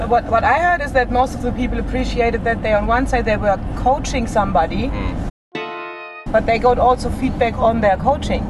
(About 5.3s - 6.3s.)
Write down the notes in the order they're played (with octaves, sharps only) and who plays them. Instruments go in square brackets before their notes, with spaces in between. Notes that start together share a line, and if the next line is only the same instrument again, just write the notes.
[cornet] F4 [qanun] A4 E5 F#5 [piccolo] D#5